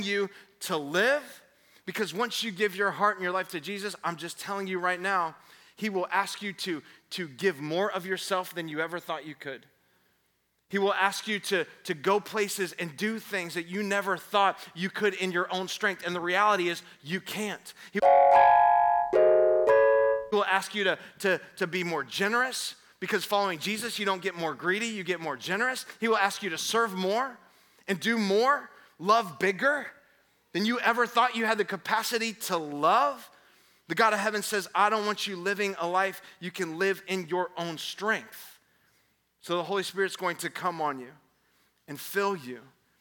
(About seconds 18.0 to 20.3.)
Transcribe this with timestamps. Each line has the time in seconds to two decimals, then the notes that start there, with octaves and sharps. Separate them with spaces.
18.02 C#5 F5 F#5 G#5
18.32 F5 G#5 A5 B5 G#6
19.13 F#4 G#4 A4 C5 D#5
19.67 A4 C#5 B5 G#6